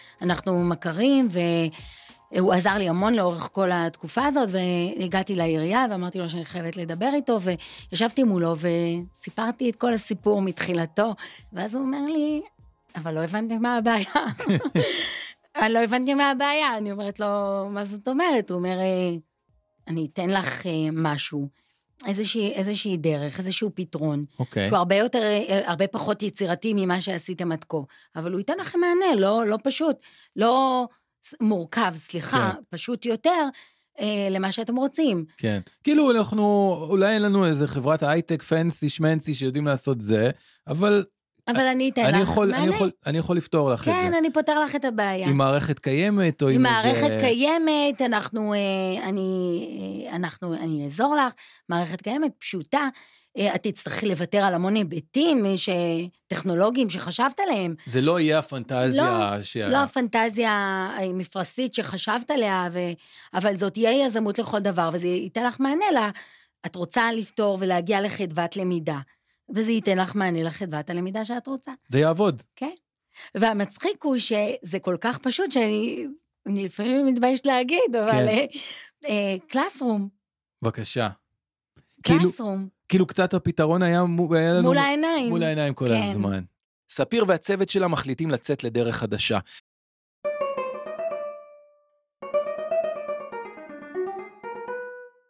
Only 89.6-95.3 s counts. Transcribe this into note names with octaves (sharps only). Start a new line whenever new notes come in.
D5
C#5
C5
D5
D#5
E5
D5
C#5
D5
D#5
D#5
E5
D#5
D5
D5
C#5
A#4
G#4
D#4
D4
D4
F#4
G4
G#4
A#4
A#4
B4